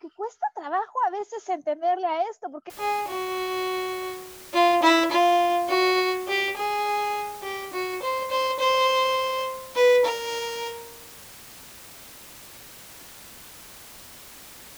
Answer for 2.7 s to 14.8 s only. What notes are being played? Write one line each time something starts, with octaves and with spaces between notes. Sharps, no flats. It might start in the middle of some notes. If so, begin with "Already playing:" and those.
G#4
F#4
F4
E4
F4
F#4
G4
G#4
G4
F#4
C5
C5
C5
B4
A#4